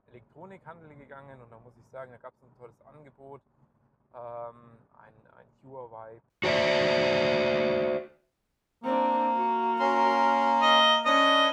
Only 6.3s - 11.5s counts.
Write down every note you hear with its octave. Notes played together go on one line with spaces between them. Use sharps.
F#4 C5 D5 E5
A#3 C4 D4
F#4
C#4 A#4 C6
D#5
C#4 D4 B4 D#5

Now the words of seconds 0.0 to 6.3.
Elektronikhandel gegangen und da muss ich sagen, da gab es ein tolles Angebot. Ähm, ein, ein Huawei